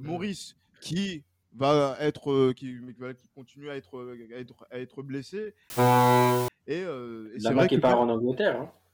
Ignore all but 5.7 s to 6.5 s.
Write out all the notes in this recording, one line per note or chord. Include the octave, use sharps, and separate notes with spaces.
B2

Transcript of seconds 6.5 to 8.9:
et, et c'est vrai qu'il part en Angleterre. Hein.